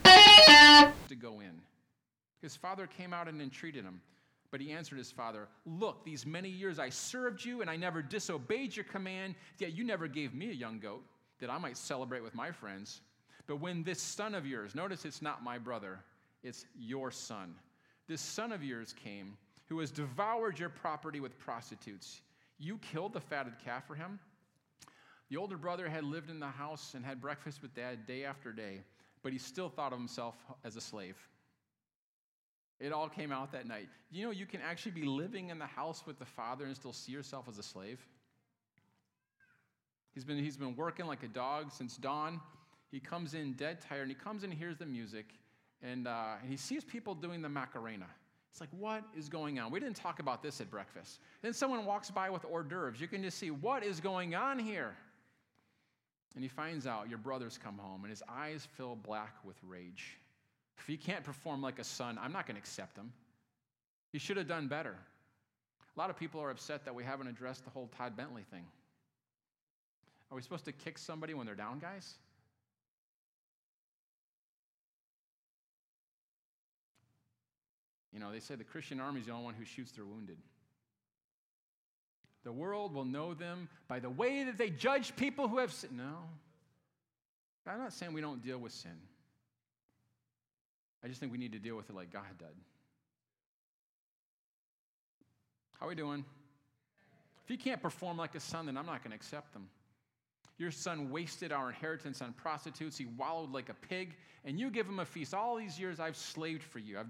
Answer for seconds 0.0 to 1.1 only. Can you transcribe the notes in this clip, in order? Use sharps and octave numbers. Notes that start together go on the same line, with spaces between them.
F#4
G#4
G#4
D#5
D4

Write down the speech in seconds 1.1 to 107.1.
to go in. His father came out and entreated him. But he answered his father, Look, these many years I served you, and I never disobeyed your command, yet you never gave me a young goat that I might celebrate with my friends. But when this son of yours, notice it's not my brother, it's your son, this son of yours came, who has devoured your property with prostitutes, you killed the fatted calf for him? The older brother had lived in the house and had breakfast with dad day after day, but he still thought of himself as a slave. It all came out that night. You know, you can actually be living in the house with the father and still see yourself as a slave. He's been, he's been working like a dog since dawn. He comes in dead tired, and he comes in and hears the music, and, uh, and he sees people doing the Macarena. It's like, what is going on? We didn't talk about this at breakfast. Then someone walks by with hors d'oeuvres. You can just see, what is going on here? And he finds out your brother's come home, and his eyes fill black with rage. If he can't perform like a son, I'm not going to accept him. He should have done better. A lot of people are upset that we haven't addressed the whole Todd Bentley thing. Are we supposed to kick somebody when they're down, guys? You know, they say the Christian army is the only one who shoots their wounded. The world will know them by the way that they judge people who have sinned. No. I'm not saying we don't deal with sin. I just think we need to deal with it like God did. How are we doing? If you can't perform like a son, then I'm not going to accept them. Your son wasted our inheritance on prostitutes. He wallowed like a pig, and you give him a feast. All these years I've slaved for you. I've